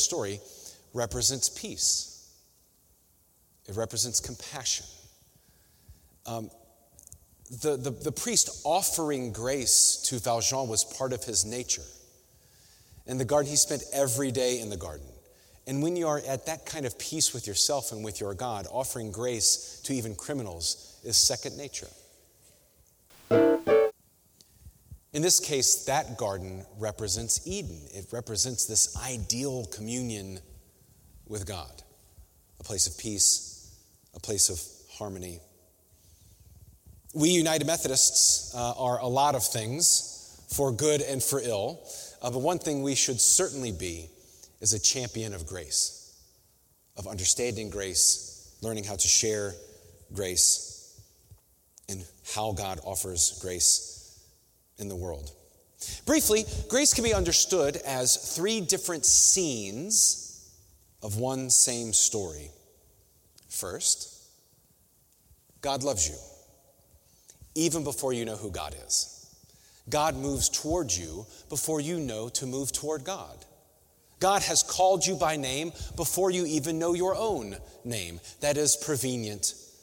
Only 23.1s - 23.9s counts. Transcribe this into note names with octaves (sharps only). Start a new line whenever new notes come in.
D4 E4 G4 A#4 C5 E5
A4 C#5 D5 G5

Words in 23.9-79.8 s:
In this case, that garden represents Eden. It represents this ideal communion with God, a place of peace, a place of harmony. We United Methodists uh, are a lot of things for good and for ill. Uh, but one thing we should certainly be is a champion of grace, of understanding grace, learning how to share grace, and how God offers grace in the world. Briefly, grace can be understood as three different scenes of one same story. First, God loves you even before you know who God is. God moves toward you before you know to move toward God. God has called you by name before you even know your own name. That is prevenient